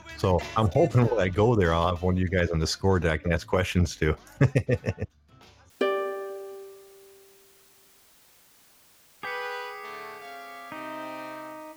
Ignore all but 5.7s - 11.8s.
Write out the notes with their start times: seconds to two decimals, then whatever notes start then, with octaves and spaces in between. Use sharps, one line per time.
5.81 G4 D5
9.23 G#4 B4 G5 D6 B6 C#7
9.82 A2 D3 A3
10.21 C4 C#5 F5
10.72 C3 C4 D#4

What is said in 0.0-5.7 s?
So I'm hoping when I go there, I'll have one of you guys on the score that I can ask questions to.